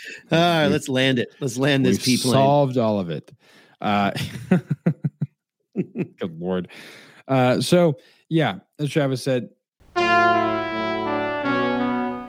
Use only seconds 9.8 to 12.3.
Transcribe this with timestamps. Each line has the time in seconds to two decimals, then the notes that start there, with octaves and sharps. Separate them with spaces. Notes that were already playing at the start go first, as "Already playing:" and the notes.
9.96 A2 F#3 F4
10.34 E4
10.71 A2 F#3
11.06 D4
11.44 B2 F#3 C#4
11.80 B3